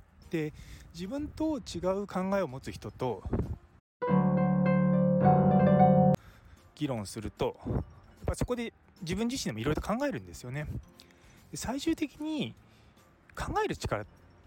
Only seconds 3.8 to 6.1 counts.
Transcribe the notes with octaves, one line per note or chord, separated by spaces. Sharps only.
B4
D2 D3 F#3 C5
C5
C5
D5
G1 F#2 D3 F#3 F#5
D5
C5
D5
F#5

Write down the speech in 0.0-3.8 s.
で自分と違う考えを持つ人と